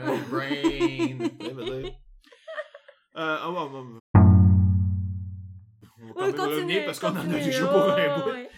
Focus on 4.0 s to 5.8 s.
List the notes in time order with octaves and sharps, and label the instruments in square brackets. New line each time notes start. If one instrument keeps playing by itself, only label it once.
[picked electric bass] F#2 A2